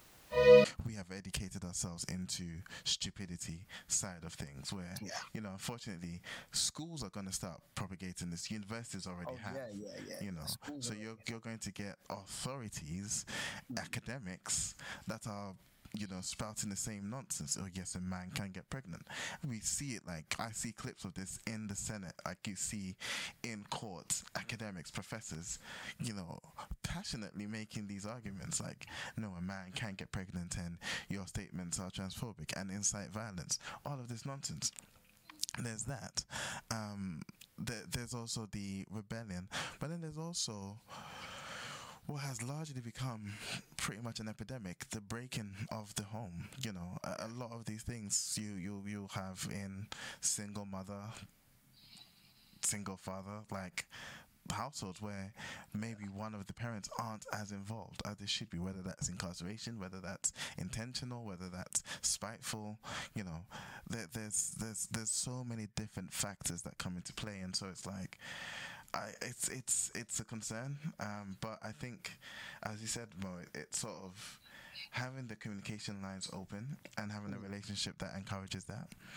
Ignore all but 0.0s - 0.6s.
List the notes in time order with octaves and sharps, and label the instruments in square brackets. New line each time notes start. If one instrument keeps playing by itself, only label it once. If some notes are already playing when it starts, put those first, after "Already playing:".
[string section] C#2 B4 D#5